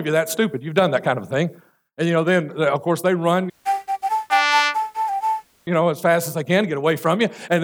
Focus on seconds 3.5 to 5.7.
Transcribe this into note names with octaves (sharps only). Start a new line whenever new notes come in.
G5
G5
G5
A5
D4 G5
A5
A5
A5
G5
A5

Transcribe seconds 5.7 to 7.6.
you know, as fast as they can get away from you, and